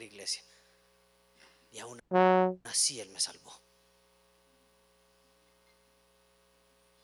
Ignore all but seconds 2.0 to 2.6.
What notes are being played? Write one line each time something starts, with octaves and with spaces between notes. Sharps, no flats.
F#3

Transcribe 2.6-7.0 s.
así Él me salvó.